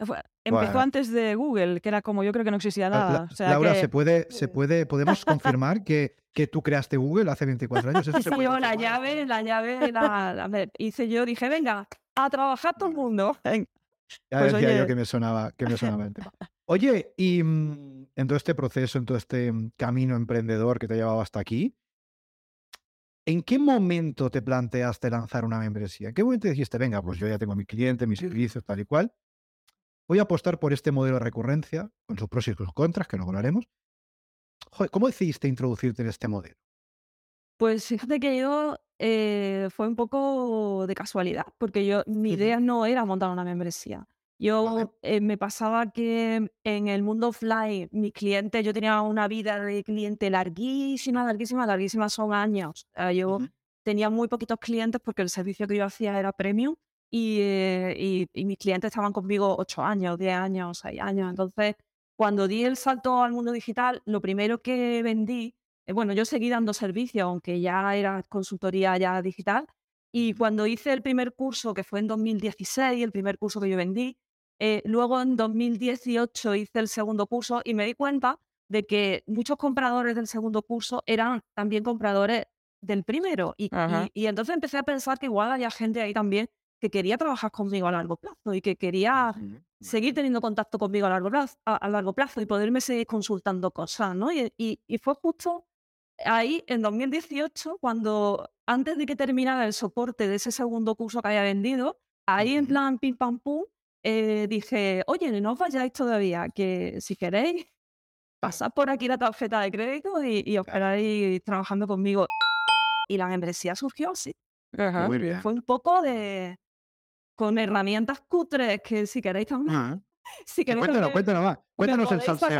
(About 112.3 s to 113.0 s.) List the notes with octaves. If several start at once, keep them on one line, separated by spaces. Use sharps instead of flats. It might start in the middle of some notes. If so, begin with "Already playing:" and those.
Already playing: A5
F6
A5 G7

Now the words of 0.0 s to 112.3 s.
empezó antes de Google, que era como yo creo que no existía nada. Laura, ¿se, puede, ¿se puede, podemos confirmar que, que tú creaste Google hace 24 años? ¿Eso yo la llave, la llave, la, hice yo, dije, venga, a trabajar todo el mundo. Ya pues decía yo que me sonaba, que me sonaba el tema. Oye, y mm, en todo este proceso, en todo este mm, camino emprendedor que te ha llevado hasta aquí, ¿en qué momento te planteaste lanzar una membresía? ¿En qué momento dijiste, venga, pues yo ya tengo mi cliente, mis servicios, tal y cual? Voy a apostar por este modelo de recurrencia, con sus pros y sus contras, que luego hablaremos. ¿Cómo decidiste introducirte en este modelo? Pues fíjate que yo eh, fue un poco de casualidad, porque yo mi idea no era montar una membresía. Yo eh, me pasaba que en el mundo offline, mis clientes, yo tenía una vida de cliente larguísima, larguísima, larguísima, son años. yo tenía muy poquitos clientes porque el servicio que yo hacía era premium y, eh, y, mis clientes estaban conmigo ocho años, diez años, seis años. Entonces, cuando di el salto al mundo digital, lo primero que vendí eh, bueno, yo seguí dando servicio, aunque ya era consultoría ya digital. Y cuando hice el primer curso, que fue en 2016, el primer curso que yo vendí, eh, luego en 2018 hice el segundo curso y me di cuenta de que muchos compradores del segundo curso eran también compradores del primero. Y, y, entonces empecé a pensar que igual había gente ahí también que quería trabajar conmigo a largo plazo y que quería seguir teniendo contacto conmigo a largo plazo, a, largo plazo y poderme seguir consultando cosas, ¿no? Y, y, fue justo ahí en 2018, cuando antes de que terminara el soporte de ese segundo curso que había vendido, ahí en plan pim pam pum, eh, dije, oye, no os vayáis todavía, que si queréis, pasad por aquí la tarjeta de crédito y, os quedáis trabajando conmigo.